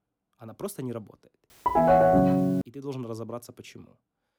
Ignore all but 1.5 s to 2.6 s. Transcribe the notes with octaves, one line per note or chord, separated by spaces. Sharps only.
B5
E3 B3 E5 G#5
C#5 F#5
C#5 F#5
C#3 F#3 C#4